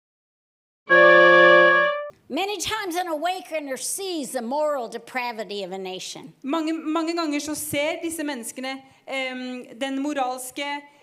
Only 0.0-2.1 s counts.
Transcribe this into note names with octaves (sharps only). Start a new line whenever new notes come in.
F3 C#5 D5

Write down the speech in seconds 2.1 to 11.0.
Many times an awakener sees the moral depravity of a nation. Mange, mange ganger så ser disse menneskene em, den moralske